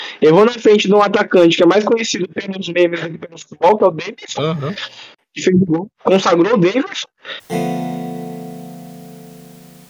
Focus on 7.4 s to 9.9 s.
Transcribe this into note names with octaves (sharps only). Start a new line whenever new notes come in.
D3 F3 A3 B3